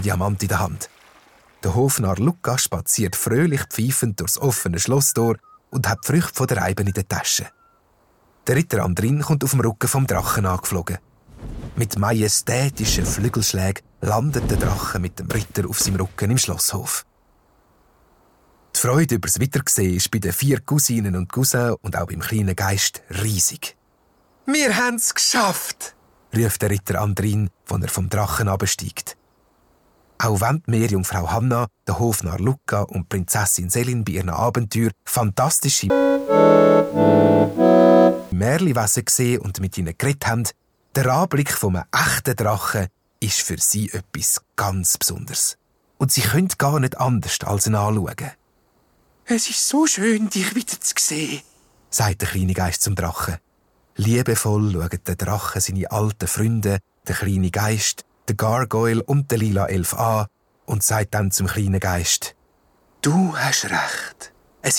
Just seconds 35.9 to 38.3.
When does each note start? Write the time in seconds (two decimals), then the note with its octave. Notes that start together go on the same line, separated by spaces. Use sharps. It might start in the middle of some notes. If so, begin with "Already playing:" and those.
Already playing: C#4 B4
36.29 E3 G#3 D4 A4 C#5
36.92 G#2 E3 A3 D4
37.56 F#3 B3 E4